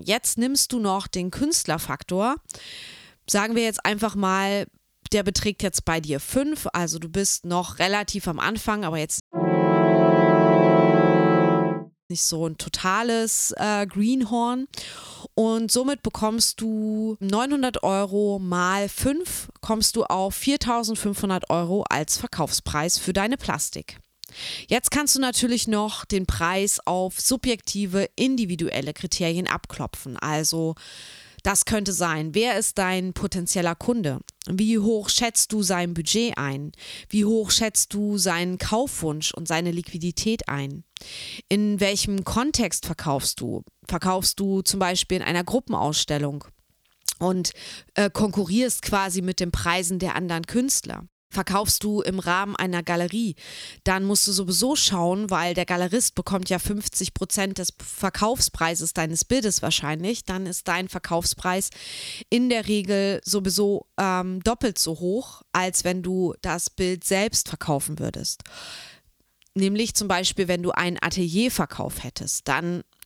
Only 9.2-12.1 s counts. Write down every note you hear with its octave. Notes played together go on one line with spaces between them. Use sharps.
D#3 F3 F#3 A3 C4 E4